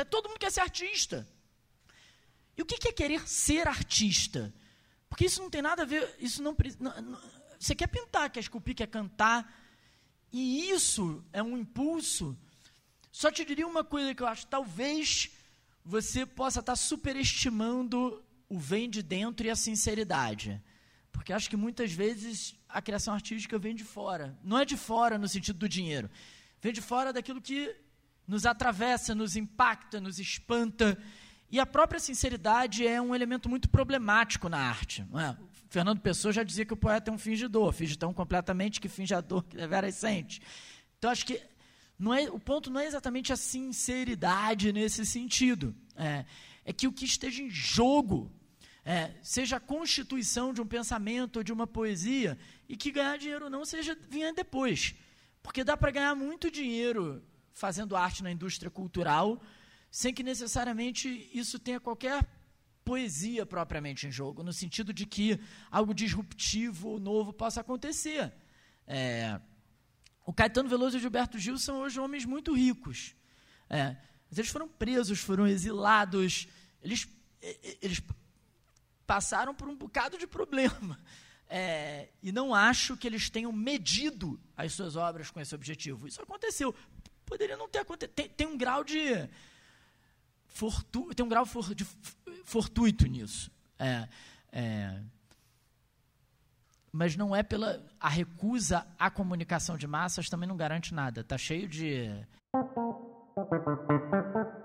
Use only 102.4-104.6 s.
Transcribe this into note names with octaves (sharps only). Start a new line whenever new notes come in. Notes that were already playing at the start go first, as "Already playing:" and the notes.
C4
A#3
G3
E3
D3
D3
G3
A3